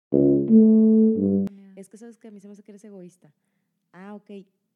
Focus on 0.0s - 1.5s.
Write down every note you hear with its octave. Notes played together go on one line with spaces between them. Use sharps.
C#2
A3
G2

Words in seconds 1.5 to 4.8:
es que sabes que a mí se me hace que eres egoísta. Ah, ok.